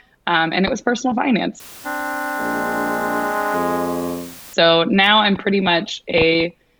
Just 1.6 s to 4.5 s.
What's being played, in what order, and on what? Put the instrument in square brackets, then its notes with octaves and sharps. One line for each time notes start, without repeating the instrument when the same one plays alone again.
[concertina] C4 D4
[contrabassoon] A#1 [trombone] G#3
[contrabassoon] F2